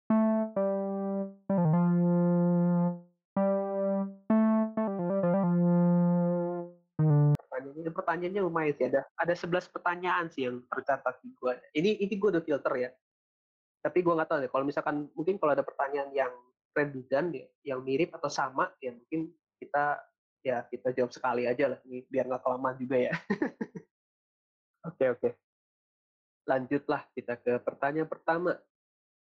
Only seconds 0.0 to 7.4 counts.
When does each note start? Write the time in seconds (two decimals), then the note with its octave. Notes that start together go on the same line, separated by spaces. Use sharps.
0.10 A3
0.56 G3
1.49 G3
1.58 F3
1.65 D#3
1.73 F3
3.36 G3
4.30 A3
4.77 A3
4.87 G3
4.99 F3
5.10 G3
5.23 F3
5.34 G3
5.43 F3
6.99 D#3
7.10 D3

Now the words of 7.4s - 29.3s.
pertanyaannya. Pertanyaannya lumayan sih ada ada 11 pertanyaan sih yang tercatat di gua. Ini ini gua udah filter ya. Tapi gua nggak tahu deh kalau misalkan mungkin kalau ada pertanyaan yang redundant ya, yang mirip atau sama ya mungkin kita ya kita jawab sekali aja lah ini biar nggak kelamaan juga ya. Oke oke. Lanjutlah kita ke pertanyaan pertama.